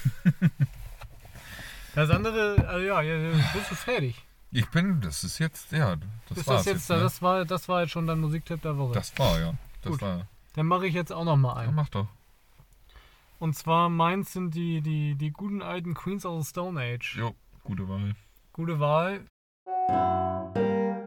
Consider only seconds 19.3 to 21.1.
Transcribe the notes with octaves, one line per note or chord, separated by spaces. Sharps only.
F#4
F#2 E4
G3 A#3